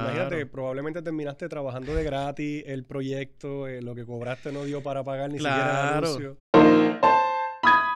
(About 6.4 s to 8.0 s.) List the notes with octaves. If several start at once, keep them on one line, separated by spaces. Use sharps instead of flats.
A#1 A#3 D#4 C5
C5 A5
B5 D#6 G#6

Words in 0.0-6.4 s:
Imagínate, probablemente terminaste trabajando de gratis, el proyecto, eh, lo que cobraste no dio para pagar ni siquiera el anuncio.